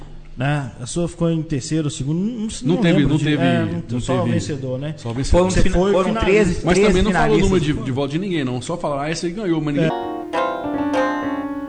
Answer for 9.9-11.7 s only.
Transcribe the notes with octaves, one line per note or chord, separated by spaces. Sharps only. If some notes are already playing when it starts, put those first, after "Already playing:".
Already playing: A#3 C#4 F4 F#4
D#4
E3 G3 C4 F4
D4
C#4
D4
F3 G#3 C4
C#4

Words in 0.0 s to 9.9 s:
né? A sua ficou em terceiro, segundo. Não, Não teve- lembro não de- teve- é, não só teve- vencedor, né? Só vencedor. Foram, foi foram finalista. 13, Mas 13 também não falou o número de, de voto de ninguém, não. Só falaram, ah, esse aí ganhou, mas ninguém.